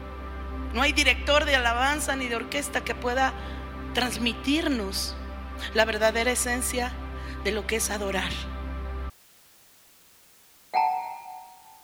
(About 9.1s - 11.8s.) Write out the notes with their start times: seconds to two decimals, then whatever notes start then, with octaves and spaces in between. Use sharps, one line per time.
10.74 F#5 G5 A5 A#5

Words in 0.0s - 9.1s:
No hay director de alabanza ni de orquesta que pueda transmitirnos la verdadera esencia de lo que es adorar.